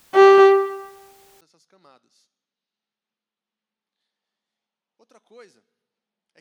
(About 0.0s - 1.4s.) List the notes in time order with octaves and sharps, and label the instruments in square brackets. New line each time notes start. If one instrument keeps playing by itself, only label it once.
[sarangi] G4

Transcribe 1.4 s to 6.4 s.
essas camadas. Outra coisa é